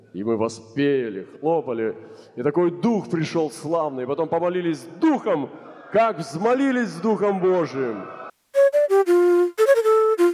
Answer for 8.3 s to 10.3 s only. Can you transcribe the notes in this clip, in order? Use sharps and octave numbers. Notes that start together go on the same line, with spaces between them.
C#5
D5
G4
F4
A4
C#5
A#4
A4
F4